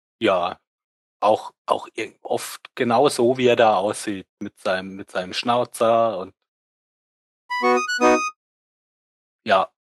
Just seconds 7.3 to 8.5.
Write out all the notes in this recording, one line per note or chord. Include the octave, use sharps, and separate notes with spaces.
B5
B3 F#4 C#6
D#6
F#6
B3 D#4 F#4 D#6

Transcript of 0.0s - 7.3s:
Ja, auch auch oft genau so, wie er da aussieht mit seinem mit seinem Schnauzer und